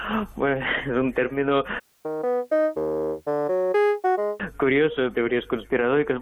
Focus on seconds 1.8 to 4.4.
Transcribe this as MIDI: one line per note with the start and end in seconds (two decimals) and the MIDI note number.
2.05 2.23 51
2.23 2.40 59
2.51 2.68 63
2.76 3.13 39
3.27 3.46 50
3.49 3.73 54
3.74 3.93 68
4.04 4.16 66
4.18 4.32 56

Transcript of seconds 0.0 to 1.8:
Bueno, es un término